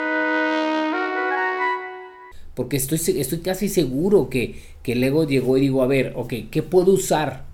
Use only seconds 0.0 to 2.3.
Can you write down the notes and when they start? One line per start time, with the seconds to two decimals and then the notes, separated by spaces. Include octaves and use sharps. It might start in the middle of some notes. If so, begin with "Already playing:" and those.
Already playing: D#4 B4
0.93 F#4 A#4
1.16 B4
1.31 G#5
1.37 A#5
1.59 B5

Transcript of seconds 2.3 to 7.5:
porque estoy, estoy casi seguro que, que Lego llegó y digo, a ver, ok, ¿qué puedo usar?